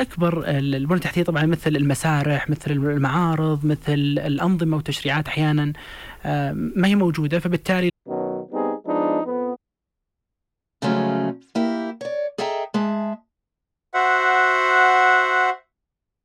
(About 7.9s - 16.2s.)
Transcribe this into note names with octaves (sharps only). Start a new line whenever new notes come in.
F#2 B2 D#3 F#3
G3 B3 C4 D#4 G#4
F3 G#3 B3 D4 D#4
F2 B3
C#3 F3 F#3 G#3 A3 C#4
A#3 E4 G4
C#5 D5
G#4 A4 D#5 E5 G5 A#5
G#3 G#4 E5 A5
F#4 C5 E5 F#5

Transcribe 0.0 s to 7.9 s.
أكبر البنى التحتية؟ طبعا مثل المسارح مثل المعارض مثل الأنظمة والتشريعات أحيانا آه، ما هي موجودة. فبالتالي